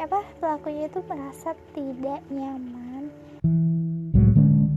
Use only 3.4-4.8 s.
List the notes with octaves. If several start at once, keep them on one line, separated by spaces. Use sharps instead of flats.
E3
C2 A2 F#3 G#3
D3 G#3 C#4